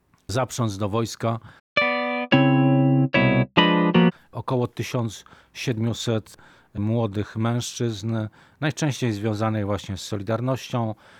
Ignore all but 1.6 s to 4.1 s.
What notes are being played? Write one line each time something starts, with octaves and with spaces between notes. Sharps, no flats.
B3 D5
C#3 C4 E4 C#5
C2 B2 E4 C#5
F3 G#3 D4 B4 D#5 B5
F3 G3 A#3 B3 F#4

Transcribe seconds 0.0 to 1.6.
zaprząc do wojska